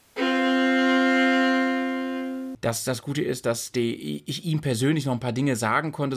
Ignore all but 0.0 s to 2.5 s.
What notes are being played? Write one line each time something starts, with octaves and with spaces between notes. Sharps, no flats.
C4 F4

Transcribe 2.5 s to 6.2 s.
das, das Gute ist, dass die, ich ihm persönlich noch ein paar Dinge sagen konnte,